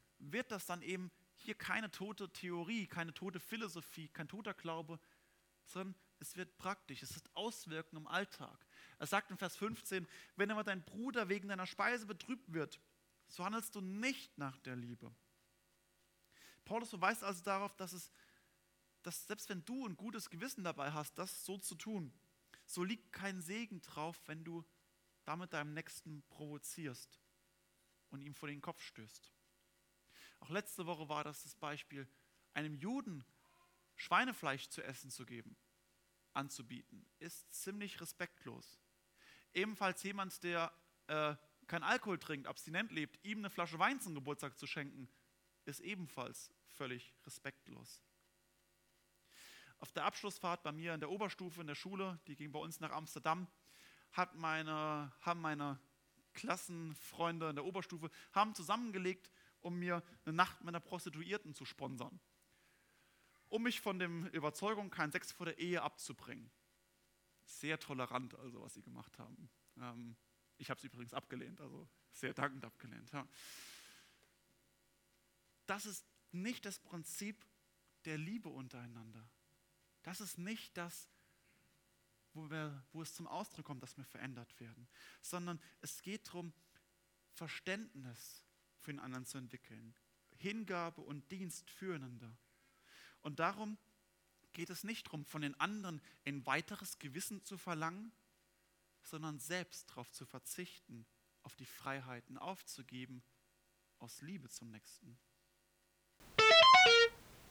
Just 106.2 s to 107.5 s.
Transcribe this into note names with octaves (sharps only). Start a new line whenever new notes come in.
A4
E5
C6
F#5
A#4